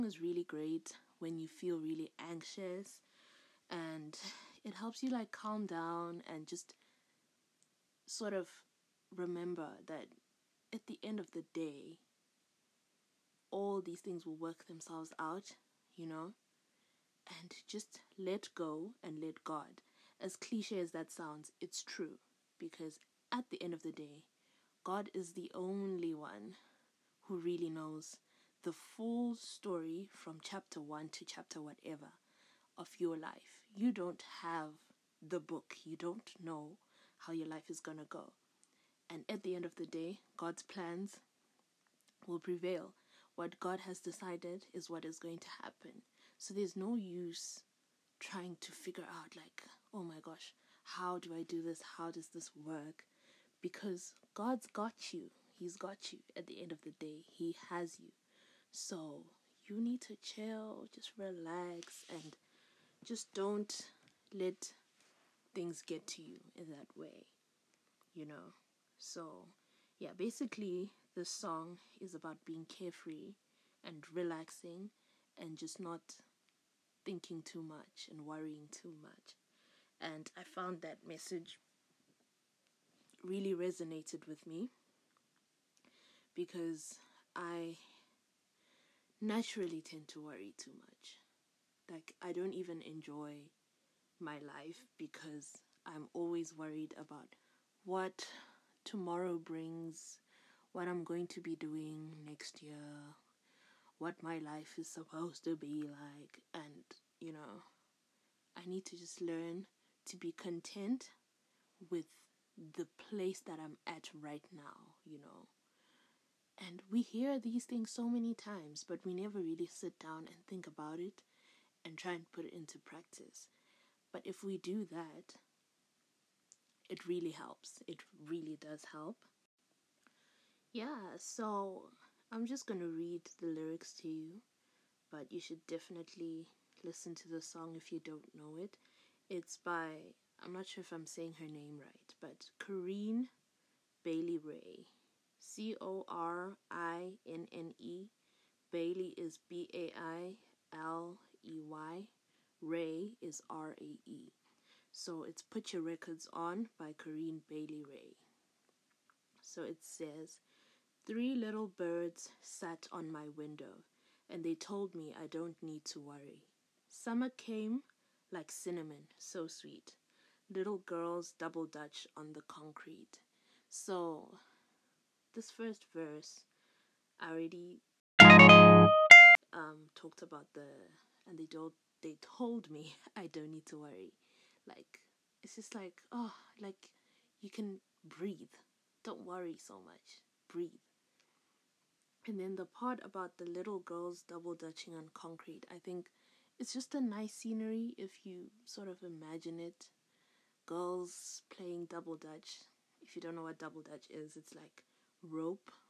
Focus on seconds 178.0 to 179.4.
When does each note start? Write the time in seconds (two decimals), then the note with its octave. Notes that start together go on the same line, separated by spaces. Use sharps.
178.20 G#2 F3 G#3 F5
178.30 D#5
178.39 C#5
178.49 D#5
179.11 F5